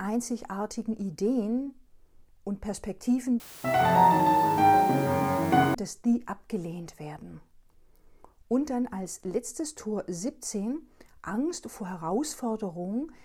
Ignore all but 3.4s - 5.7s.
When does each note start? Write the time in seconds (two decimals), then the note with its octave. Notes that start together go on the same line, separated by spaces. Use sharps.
3.64 C3 E5
3.74 F#5
3.80 F2
3.85 A5
3.95 F#3 A#5
4.11 D#3 A5
4.26 D#3 A5
4.43 G#2
4.58 G#2 G5
4.73 F#3
4.89 C#3
5.05 F#2
5.21 F#2
5.37 E3
5.52 C#3 F#5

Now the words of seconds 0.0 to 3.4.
einzigartigen Ideen und Perspektiven,